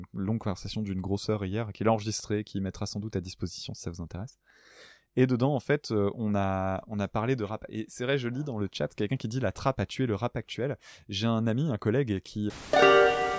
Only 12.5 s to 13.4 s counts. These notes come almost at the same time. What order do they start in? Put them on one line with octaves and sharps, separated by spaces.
D5 F#5 A#4 G4